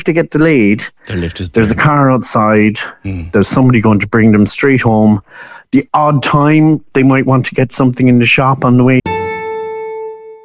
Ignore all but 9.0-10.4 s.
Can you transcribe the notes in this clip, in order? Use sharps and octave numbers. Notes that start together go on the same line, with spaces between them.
A4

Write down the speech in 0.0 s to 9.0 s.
they get delayed, there's a car outside, mm. there's somebody going to bring them straight home. The odd time they might want to get something in the shop on the way